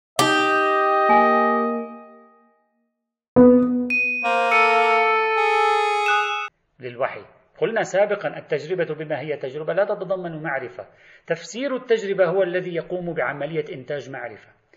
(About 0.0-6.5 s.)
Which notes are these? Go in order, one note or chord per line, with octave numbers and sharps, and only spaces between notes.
D#4 G4 D#5 D6
A#3 G#5
B3
D#7
A#3 C5
A4 E6 C#7 D#7
G#4
D#6 F#6 E7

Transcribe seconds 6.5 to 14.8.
للوحي. قلنا سابقا التجربة بما هي تجربة لا تتضمن معرفة. تفسير التجربة هو الذي يقوم بعملية إنتاج معرفة.